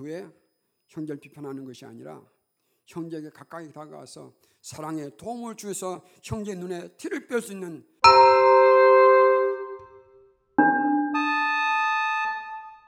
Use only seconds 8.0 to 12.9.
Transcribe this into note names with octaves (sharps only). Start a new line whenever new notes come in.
G4 C5 A#5 E6
D4
A5 D#6